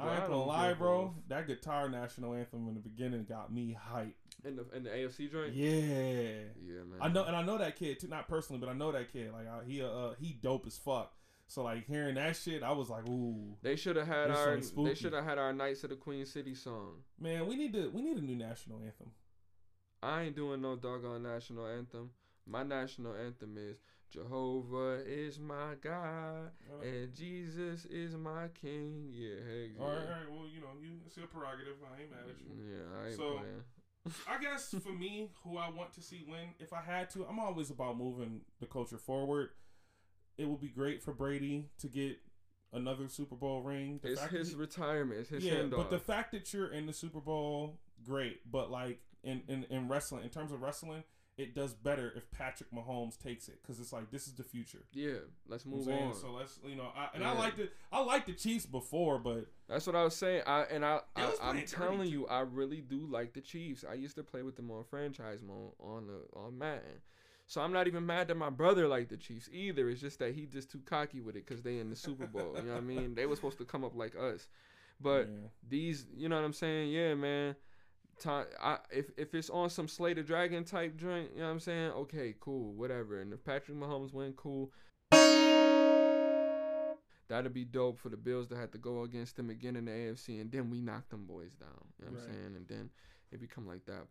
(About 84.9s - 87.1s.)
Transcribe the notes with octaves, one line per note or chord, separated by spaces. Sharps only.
C#4 D#4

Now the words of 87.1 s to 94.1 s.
That'd be dope for the Bills to have to go against them again in the AFC, and then we knock them boys down. You know what Right. I'm saying? And then it become like that.